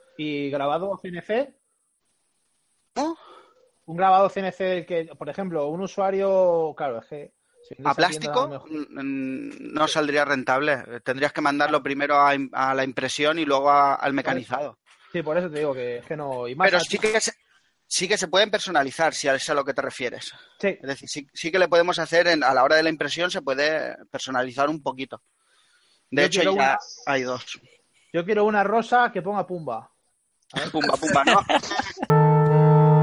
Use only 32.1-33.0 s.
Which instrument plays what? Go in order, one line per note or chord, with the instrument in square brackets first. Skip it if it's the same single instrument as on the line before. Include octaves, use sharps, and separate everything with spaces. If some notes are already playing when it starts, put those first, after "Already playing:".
Already playing: [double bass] D#3 [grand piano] A4
[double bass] D#3